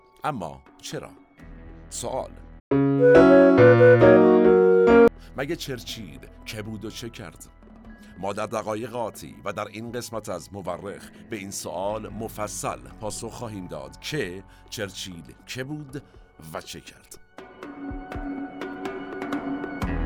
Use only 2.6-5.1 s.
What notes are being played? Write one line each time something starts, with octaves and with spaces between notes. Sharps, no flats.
C#3
B4
F#3 C#4 E4
C#5
A#2 B4
B4
F#3 A#3 D#4 C#5
F#4
F#3 A#4
A#3 C#4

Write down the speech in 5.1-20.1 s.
مگه چرچیل که بود و چه کرد؟ ما در دقایق آتی و در این قسمت از مورخ به این سوال مفصل پاسخ خواهیم داد که چرچیل که بود و چه کرد.